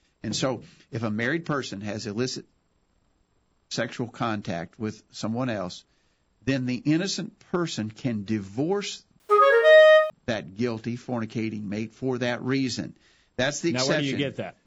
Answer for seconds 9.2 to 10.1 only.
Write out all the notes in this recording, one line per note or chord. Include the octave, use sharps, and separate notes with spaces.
G#4
C#5
A#4
D#5